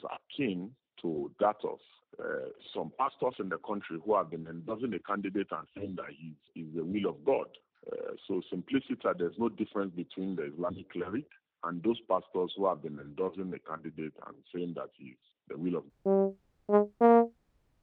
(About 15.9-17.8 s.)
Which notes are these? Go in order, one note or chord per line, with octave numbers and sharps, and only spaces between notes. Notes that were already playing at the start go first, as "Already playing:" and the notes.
G3
G#3
A#3